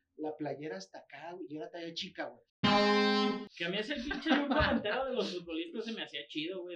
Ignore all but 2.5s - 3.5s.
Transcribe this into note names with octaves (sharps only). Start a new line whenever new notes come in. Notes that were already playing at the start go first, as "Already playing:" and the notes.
G#3 C4